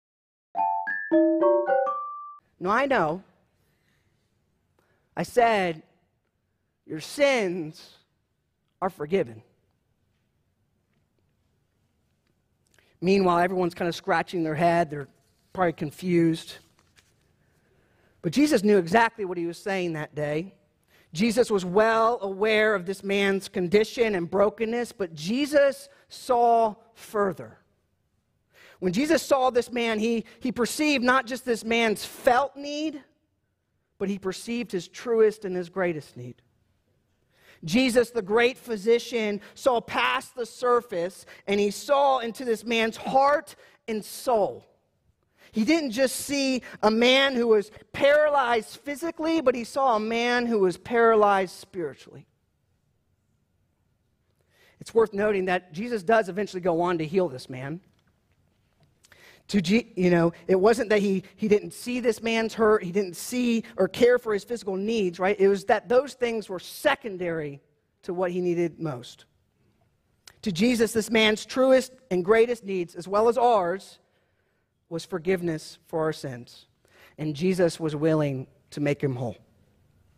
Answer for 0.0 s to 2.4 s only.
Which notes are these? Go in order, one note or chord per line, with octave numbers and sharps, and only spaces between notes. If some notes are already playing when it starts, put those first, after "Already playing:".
F5 G5 A5
G#6 A6
E4 D#5
F4 F#4 D5 A#5 C#6
C5 C#5 G5 F#6
D6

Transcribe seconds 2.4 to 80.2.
No, I know. I said, Your sins are forgiven. Meanwhile, everyone's kind of scratching their head. They're probably confused. But Jesus knew exactly what he was saying that day. Jesus was well aware of this man's condition and brokenness, but Jesus saw further. When Jesus saw this man, he, he perceived not just this man's felt need, but he perceived his truest and his greatest need. Jesus, the great physician, saw past the surface and he saw into this man's heart and soul. He didn't just see a man who was paralyzed physically, but he saw a man who was paralyzed spiritually. It's worth noting that Jesus does eventually go on to heal this man. To, you know, it wasn't that he, he didn't see this man's hurt, he didn't see or care for his physical needs, right? It was that those things were secondary to what he needed most. To Jesus, this man's truest and greatest needs, as well as ours, was forgiveness for our sins. And Jesus was willing to make him whole.